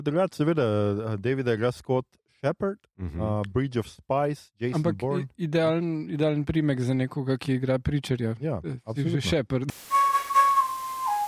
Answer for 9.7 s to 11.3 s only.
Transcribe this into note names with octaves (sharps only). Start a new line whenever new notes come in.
C#6
C#6
C#6
C#6
C6
G#5